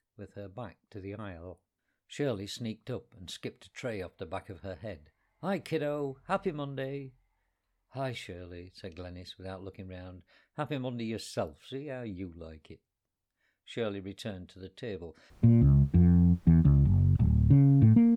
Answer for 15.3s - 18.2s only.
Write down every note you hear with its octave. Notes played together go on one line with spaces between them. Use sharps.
A#2
C#2
F2
E2
C#2
F#1
D1
C#3
A2
A#3